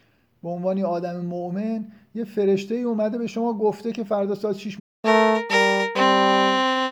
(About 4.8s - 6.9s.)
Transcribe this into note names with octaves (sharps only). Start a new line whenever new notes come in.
A3 A#4
G3 A#4
G3 C4